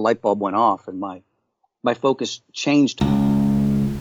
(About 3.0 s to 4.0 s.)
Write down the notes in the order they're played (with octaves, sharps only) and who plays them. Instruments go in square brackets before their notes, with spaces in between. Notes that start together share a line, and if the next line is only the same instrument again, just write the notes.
[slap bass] C#2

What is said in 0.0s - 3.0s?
light bulb went off, and my my focus changed